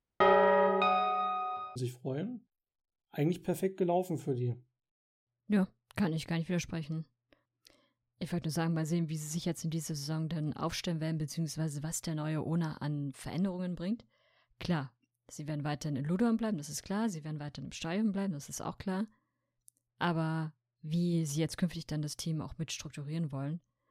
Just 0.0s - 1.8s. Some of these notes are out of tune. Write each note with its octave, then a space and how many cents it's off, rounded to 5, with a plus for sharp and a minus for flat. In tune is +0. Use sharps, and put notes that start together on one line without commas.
G3 -40 G#4 +0 D#5 +25
F#5 +0 D#6 +0